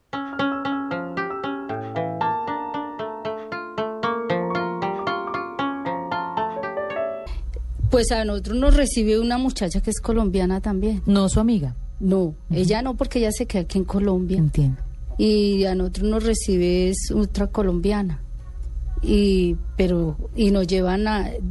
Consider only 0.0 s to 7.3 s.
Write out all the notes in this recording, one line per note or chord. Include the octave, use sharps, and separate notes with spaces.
C#4 E6
F6
C#4
E6
C#4
E6
F3 F6
G4
E6
C#4
A2 G5
E3 F5
A#3 A5
D4 A#5
D4
A3
A3
F4
A3
A#3 C#6
F3
A#5
C#6
F4 A#5
G3 A#5
D6
F4 C#6
D6
F4 C#6
C#4 C#6
F3 A#5
F4 A5
A3 A5
C#5
G4
D5
C#5
E5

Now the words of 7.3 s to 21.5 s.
Pues a nosotros nos recibe una muchacha que es colombiana también. No su amiga. No, ella no, porque ella se queda aquí en Colombia. Entiendo. y a nosotros nos recibe es otra colombiana y pero y nos llevan a